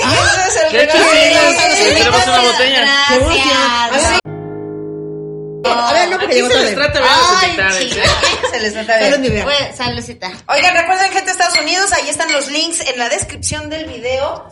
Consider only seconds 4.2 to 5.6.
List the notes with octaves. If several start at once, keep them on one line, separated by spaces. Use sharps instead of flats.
G#1 F4